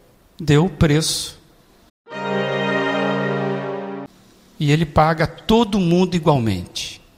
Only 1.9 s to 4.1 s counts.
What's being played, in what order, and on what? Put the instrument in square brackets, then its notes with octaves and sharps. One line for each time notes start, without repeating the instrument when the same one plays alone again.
[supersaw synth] C#3 G3 [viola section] A#4 C5 D#5